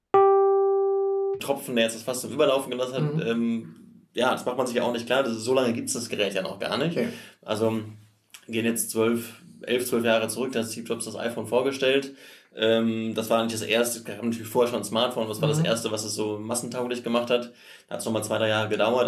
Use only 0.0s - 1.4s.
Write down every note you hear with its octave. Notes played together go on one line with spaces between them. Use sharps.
G4